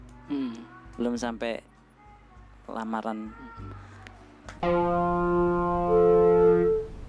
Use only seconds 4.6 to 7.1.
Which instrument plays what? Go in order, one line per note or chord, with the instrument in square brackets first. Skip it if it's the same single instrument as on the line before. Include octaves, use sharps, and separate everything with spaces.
[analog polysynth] F3
[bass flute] A4